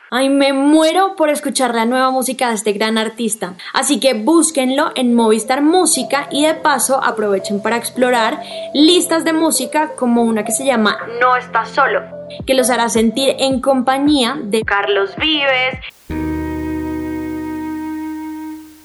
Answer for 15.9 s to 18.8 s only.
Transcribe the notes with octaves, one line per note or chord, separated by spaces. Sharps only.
D#2 B2 D#4